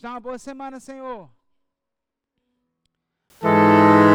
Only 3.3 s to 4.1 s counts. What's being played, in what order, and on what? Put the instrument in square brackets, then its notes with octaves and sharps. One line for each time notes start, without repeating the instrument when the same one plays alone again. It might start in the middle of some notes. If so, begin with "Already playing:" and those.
[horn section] G#2 E3 G#3 A4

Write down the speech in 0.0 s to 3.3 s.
dá uma boa semana, Senhor.